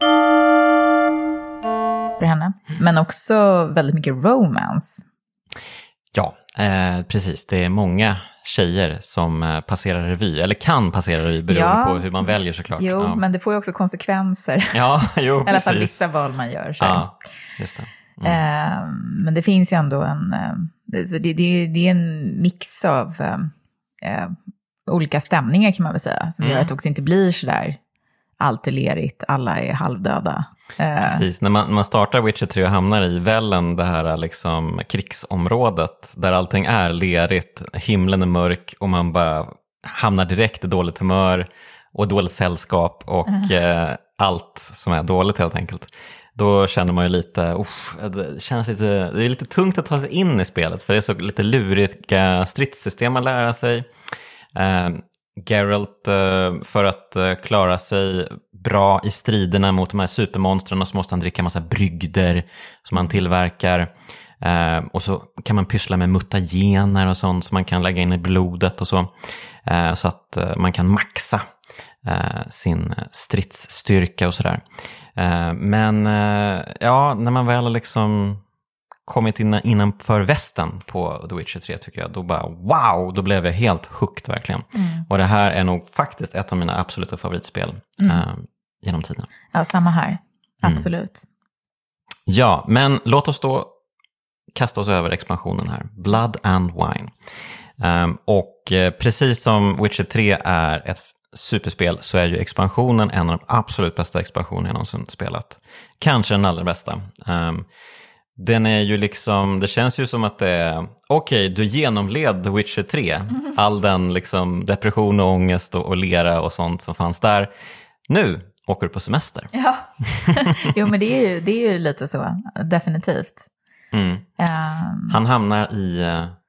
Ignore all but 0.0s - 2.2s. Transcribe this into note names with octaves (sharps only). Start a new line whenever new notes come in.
D#4 D5 F5 A5
A3 F5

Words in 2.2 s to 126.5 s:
för henne. Men också väldigt mycket romance. Ja, eh, precis. Det är många tjejer som eh, passerar revy, eller kan passera revy beroende Ja. på hur man väljer såklart. Jo, ja. men det får ju också konsekvenser. ja, jo, I alla fall vissa val man gör. Så. Ja, just det. Eh, men det finns ju ändå en, eh, det, det, det, är en mix av eh, eh, olika stämningar kan man väl säga. Som gör Mm. att det också inte blir sådär allt är lerigt, alla är halvdöda. Eh, Precis, när man, man startar Witcher 3 och hamnar i Vällen, det här liksom krigsområdet, där allting är lerigt, himlen är mörk och man bara hamnar direkt i dåligt humör och dåligt sällskap och eh, allt som är dåligt helt enkelt. Då känner man ju lite, uff, det känns lite, det är lite tungt att ta sig in i spelet för det är så lite luriga stridssystem att lära sig. Eh, Geralt, eh, för att eh, klara sig bra i striderna mot de här supermonstren så måste han dricka massa brygder som han tillverkar. Eh, och så kan man pyssla med mutagener och sånt som man kan lägga in i blodet och så. Så att man kan maxa sin stridsstyrka och sådär. Men ja, när man väl liksom kommit in, innanför västen på The Witcher 3 tycker jag, då bara wow, då blev jag helt hooked verkligen. Och det här är nog faktiskt ett av mina absoluta favoritspel eh, genom tiden. ja, samma här. Mm. Absolut. Ja, men låt oss då kasta oss över expansionen här. Blood and Wine. Ehm, och eh, precis som Witcher 3 är ett superspel så är ju expansionen en av de absolut bästa expansioner jag någonsin spelat. Kanske den allra bästa. Ehm, den är ju liksom, det känns ju som att det är, okej, du genomled The Witcher 3, all den liksom depression och ångest och, och lera och sånt som fanns där. Nu åker du på semester. Ja, jo men det är, ju, det är ju lite så, definitivt. Mm. Um, Han hamnar i uh,